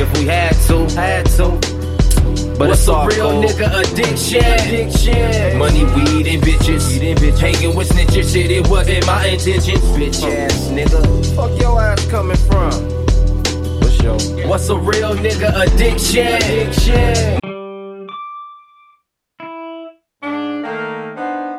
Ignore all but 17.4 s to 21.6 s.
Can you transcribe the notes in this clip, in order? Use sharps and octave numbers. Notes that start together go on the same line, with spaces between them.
G3
D6
E4
G#2 D4
D#3 A3 A#3
B3 D4 D#4 C5